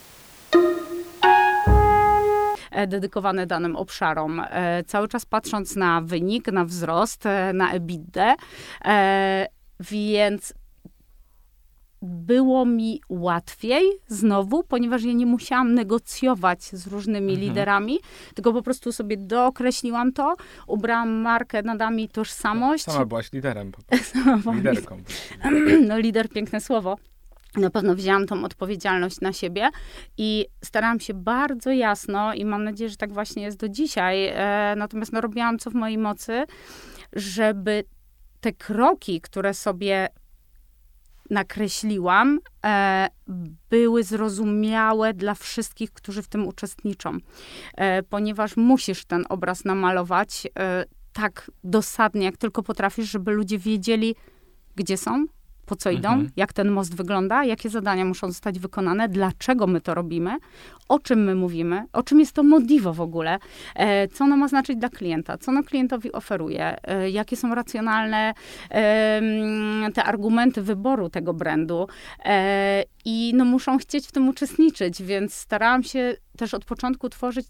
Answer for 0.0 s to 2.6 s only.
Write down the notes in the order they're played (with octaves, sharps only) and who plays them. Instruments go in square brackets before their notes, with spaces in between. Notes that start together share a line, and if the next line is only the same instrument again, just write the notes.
[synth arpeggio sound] F4 D#5
[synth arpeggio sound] F#4 F#5 A#5 [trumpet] G#5
[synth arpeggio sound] B1 G2 [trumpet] G#4
[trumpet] G#4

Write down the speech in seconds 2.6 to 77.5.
e, dedykowane danym obszarom, cały czas patrząc na wynik, na wzrost, na EBITDA, więc było mi łatwiej znowu, ponieważ ja nie musiałam negocjować z różnymi mhm. liderami, tylko po prostu sobie dookreśliłam to, ubrałam markę, nadała mi tożsamość. Sama byłaś liderem. Liderką. No lider, piękne słowo. Na pewno wzięłam tą odpowiedzialność na siebie i starałam się bardzo jasno i mam nadzieję, że tak właśnie jest do dzisiaj, e, natomiast no, robiłam co w mojej mocy, żeby te kroki, które sobie nakreśliłam, e, były zrozumiałe dla wszystkich, którzy w tym uczestniczą, e, ponieważ musisz ten obraz namalować e, tak dosadnie, jak tylko potrafisz, żeby ludzie wiedzieli, gdzie są, po co idą, mhm. jak ten most wygląda, jakie zadania muszą zostać wykonane, dlaczego my to robimy, o czym my mówimy, o czym jest to Modivo w ogóle, e, co ono ma znaczyć dla klienta, co ono klientowi oferuje, e, jakie są racjonalne e, te argumenty wyboru tego brandu e, i no, muszą chcieć w tym uczestniczyć, więc starałam się też od początku tworzyć